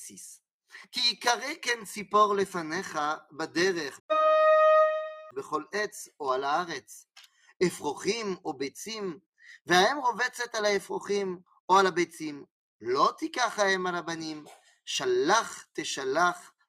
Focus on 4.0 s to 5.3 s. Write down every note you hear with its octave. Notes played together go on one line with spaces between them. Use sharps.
D#5